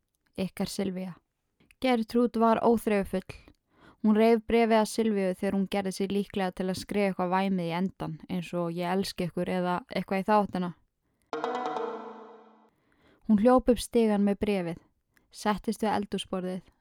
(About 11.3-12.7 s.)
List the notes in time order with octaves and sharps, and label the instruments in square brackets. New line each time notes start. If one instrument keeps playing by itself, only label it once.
[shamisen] D#3
B3
B3
D#3
A3